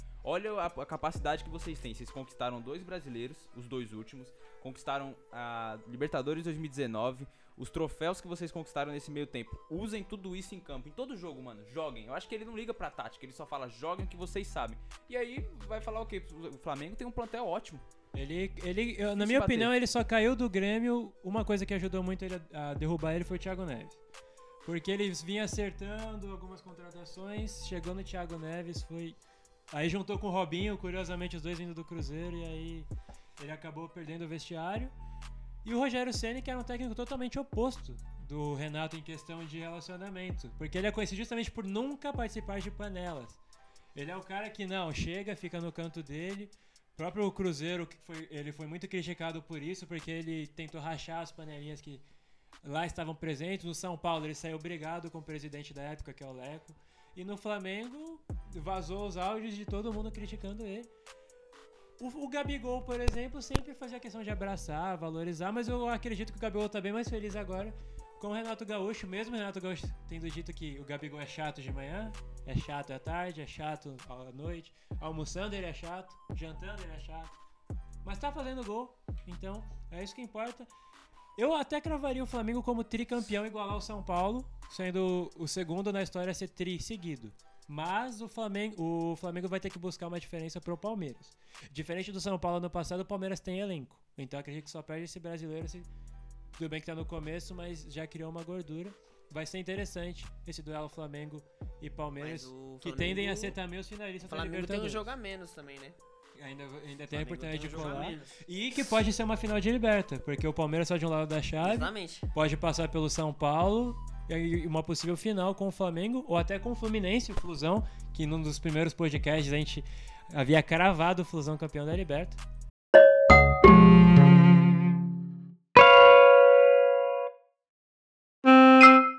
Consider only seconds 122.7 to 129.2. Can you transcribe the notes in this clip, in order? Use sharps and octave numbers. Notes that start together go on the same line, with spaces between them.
C#5 D#5
C#2 F#5 D#6
B1 F3 G#3 G4
C#3
B4 C#5 F5
C4
E6 C7 D#7